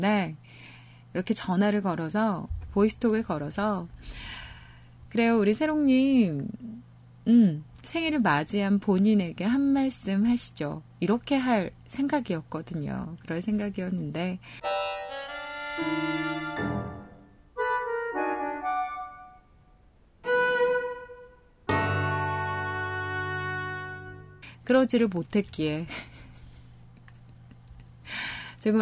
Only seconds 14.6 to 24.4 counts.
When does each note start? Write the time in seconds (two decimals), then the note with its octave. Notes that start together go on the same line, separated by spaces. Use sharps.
14.64 B4 D5 E5 G5 A#5
15.09 C#4
15.29 D4 F5
15.78 D#3 E4
16.56 E1 G2 A6
17.56 A4 B4 B5 D6
17.85 A#4
18.14 D4 D#4 F#4 G#5
18.38 D4
18.63 F#5 D6
20.25 B4
21.69 G2 D3 A3 F#4 A4 D#5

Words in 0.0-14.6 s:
날, 이렇게 전화를 걸어서, 보이스톡을 걸어서, 그래요, 우리 새롱님, 음, 생일을 맞이한 본인에게 한 말씀 하시죠. 이렇게 할 생각이었거든요. 그럴 생각이었는데,